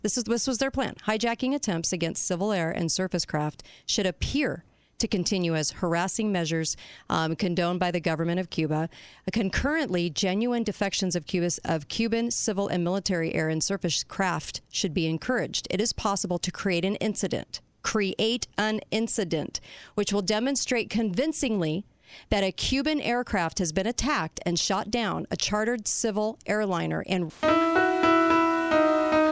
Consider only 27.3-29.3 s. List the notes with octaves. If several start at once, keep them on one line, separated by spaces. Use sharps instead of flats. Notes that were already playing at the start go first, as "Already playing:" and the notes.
D#4
E4
F#4
E4
E4
D#4
D#4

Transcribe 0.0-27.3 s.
This is this was their plan. Hijacking attempts against civil air and surface craft should appear to continue as harassing measures um, condoned by the government of Cuba. Concurrently, genuine defections of, of Cuban civil and military air and surface craft should be encouraged. It is possible to create an incident, create an incident, which will demonstrate convincingly that a Cuban aircraft has been attacked and shot down a chartered civil airliner en